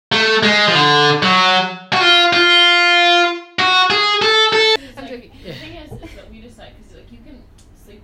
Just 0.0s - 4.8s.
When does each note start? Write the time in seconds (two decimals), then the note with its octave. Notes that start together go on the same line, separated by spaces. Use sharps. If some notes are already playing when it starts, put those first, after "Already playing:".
0.12 A3
0.43 G#3
0.68 F3
0.75 D3
1.23 F#3
1.93 F#4
2.01 F4
2.33 F4
3.59 F#4
3.90 G#4
4.22 A4
4.53 A4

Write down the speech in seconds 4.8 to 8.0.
is, is like, joking. the thing is, is that we decide because like you can sleep